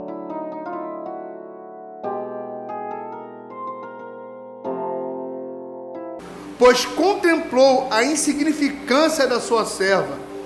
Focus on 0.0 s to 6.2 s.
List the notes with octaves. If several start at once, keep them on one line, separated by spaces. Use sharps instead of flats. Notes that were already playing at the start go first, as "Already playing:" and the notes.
Already playing: D3 F#3 A3
E4
D#4
D#4
F4
E4
F#4
B2 G#3 G4
G#4
A4
A#4
C5
C5
A#4
A#4
C3 F3 A3 A#4
E4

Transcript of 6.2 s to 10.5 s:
pois contemplou a insignificância da sua serva,